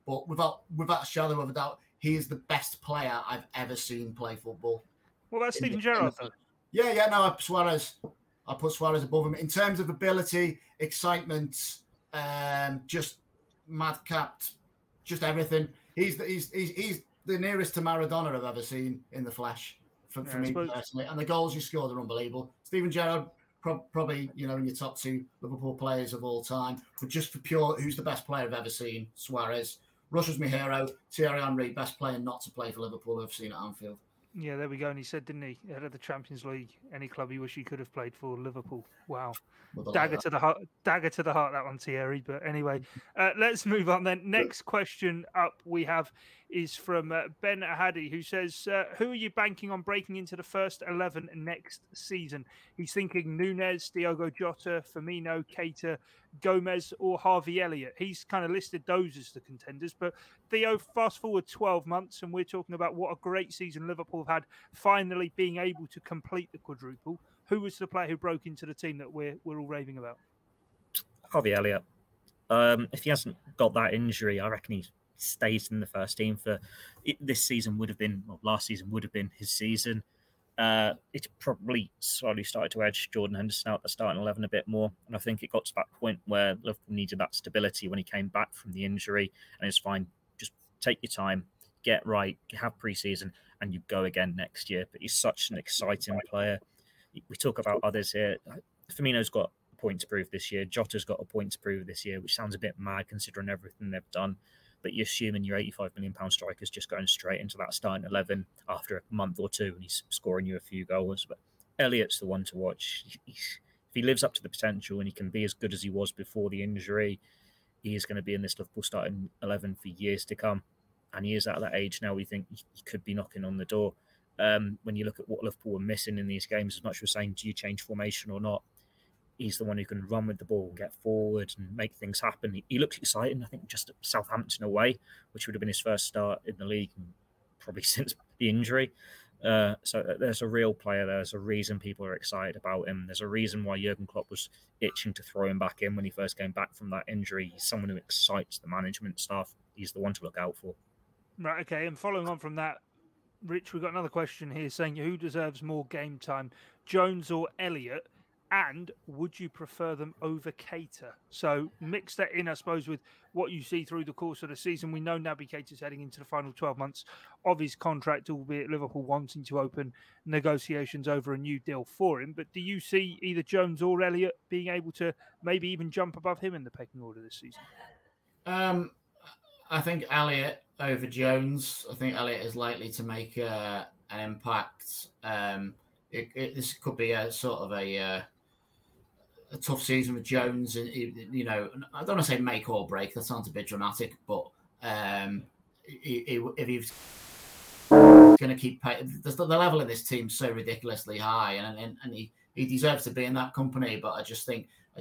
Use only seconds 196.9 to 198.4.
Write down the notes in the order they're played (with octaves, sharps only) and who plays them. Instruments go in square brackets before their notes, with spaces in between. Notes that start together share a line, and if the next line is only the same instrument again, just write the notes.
[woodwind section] D2 A2 [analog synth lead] D#4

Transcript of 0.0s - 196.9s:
But without without a shadow of a doubt, he is the best player I've ever seen play football. Well, that's Steven Gerrard. Yeah, yeah, no, I, Suarez. I put Suarez above him in terms of ability, excitement, um, just madcap, just everything. He's the, he's, he's he's the nearest to Maradona I've ever seen in the flesh for, for yeah, me suppose... personally. And the goals you scored are unbelievable. Steven Gerrard, pro- probably you know in your top two Liverpool players of all time. But just for pure, who's the best player I've ever seen? Suarez. Russia's my hero. Thierry Henry, best player not to play for Liverpool I've seen at Anfield. Yeah, there we go. And he said, didn't he, ahead of the Champions League, any club he wish he could have played for, Liverpool. Wow, dagger to the heart, dagger to the heart. That one, Thierry. But anyway, uh, let's move on. Then next question up we have is from uh, Ben Ahadi, who says, uh, "Who are you banking on breaking into the first eleven next season?" He's thinking Nunez, Diogo Jota, Firmino, Keita, Gomez, or Harvey Elliott. He's kind of listed those as the contenders. But Theo, fast forward twelve months, and we're talking about what a great season Liverpool have had, finally being able to complete the quadruple. Who was the player who broke into the team that we're we're all raving about? Harvey Elliott. Um, if he hasn't got that injury, I reckon he's stays in the first team for this season would have been well, last season would have been his season. Uh, it probably slowly started to edge Jordan Henderson out the starting eleven a bit more, and I think it got to that point where Liverpool needed that stability when he came back from the injury, and it's fine. Just take your time. get right, have preseason, and you go again next year. But he's such an exciting player. We talk about others here. Firmino's got a point to prove this year. Jota's got a point to prove this year, which sounds a bit mad considering everything they've done. But you're assuming your 85 million pound striker's just going straight into that starting 11 after a month or two, and he's scoring you a few goals. But Elliot's the one to watch. If he lives up to the potential and he can be as good as he was before the injury, he is going to be in this Liverpool starting 11 for years to come. And he is at that age now, we think he could be knocking on the door. Um, when you look at what Liverpool were missing in these games, as much as saying, do you change formation or not? He's the one who can run with the ball, get forward, and make things happen. He, he looks exciting. I think just at Southampton away, which would have been his first start in the league, probably since the injury. Uh, so uh, there's a real player. There's a reason people are excited about him. There's a reason why Jurgen Klopp was itching to throw him back in when he first came back from that injury. He's someone who excites the management staff. He's the one to look out for. Right. Okay. And following on from that, Rich, we've got another question here saying who deserves more game time, Jones or Elliott? And would you prefer them over Keita? So mix that in, I suppose, with what you see through the course of the season. We know Naby Keita's heading into the final 12 months of his contract, albeit Liverpool wanting to open negotiations over a new deal for him. But do you see either Jones or Elliot being able to maybe even jump above him in the pecking order this season? Um, I think Elliot over Jones. I think Elliot is likely to make uh, an impact. Um, it, it, this could be a sort of a uh, a tough season with Jones, and you know, I don't want to say make or break. That sounds a bit dramatic, but um, if he's